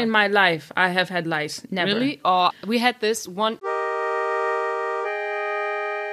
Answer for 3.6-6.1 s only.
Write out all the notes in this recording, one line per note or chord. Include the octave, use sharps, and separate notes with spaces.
G4 A#4 D#5
G#4 D#5 G5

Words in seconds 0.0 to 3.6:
in my life i have had lice never Really? Oh, we had this one.